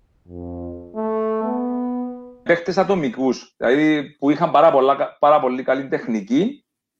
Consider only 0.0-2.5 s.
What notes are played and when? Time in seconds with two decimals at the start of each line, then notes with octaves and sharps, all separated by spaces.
0.28 F2
0.96 A3
1.44 B3